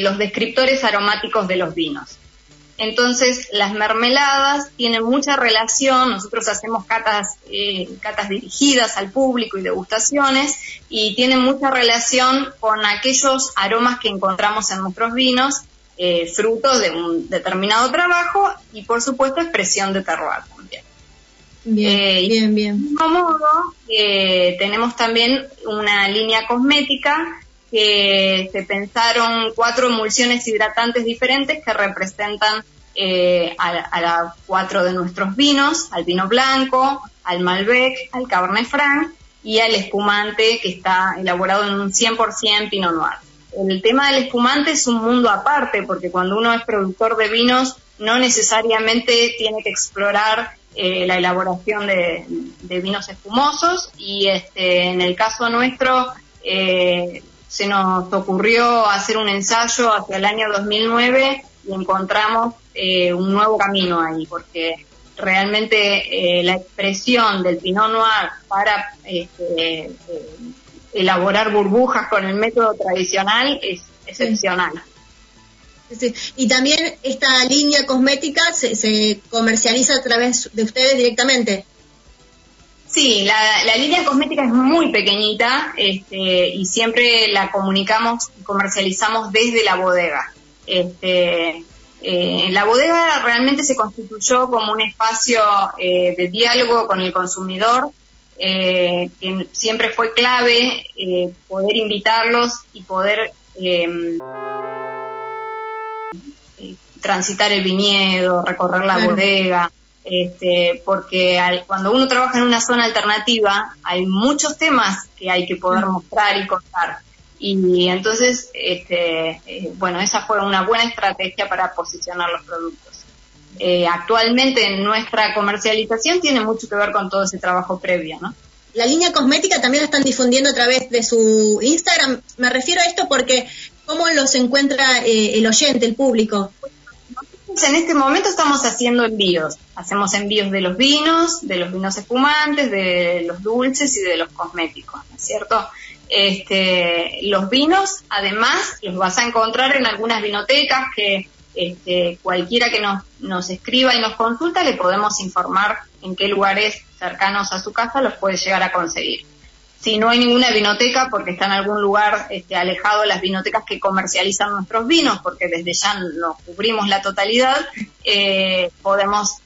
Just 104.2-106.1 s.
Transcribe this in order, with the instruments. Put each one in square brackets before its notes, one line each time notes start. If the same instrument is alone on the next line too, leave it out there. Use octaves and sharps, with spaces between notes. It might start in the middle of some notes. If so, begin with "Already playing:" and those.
Already playing: [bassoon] C3
[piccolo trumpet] G#4
A4